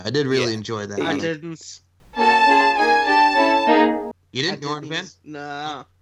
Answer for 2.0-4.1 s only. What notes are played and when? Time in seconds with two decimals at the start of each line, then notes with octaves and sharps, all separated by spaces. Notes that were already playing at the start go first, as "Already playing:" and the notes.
2.17 A#3 C#4 F#4 A4 A5
2.46 C#4 F4 G#4
2.76 A#3 D#4 G#4 G#5
3.07 D4 G4 A5
3.36 C#4 E4 A4
3.66 A#3 D#4 G#4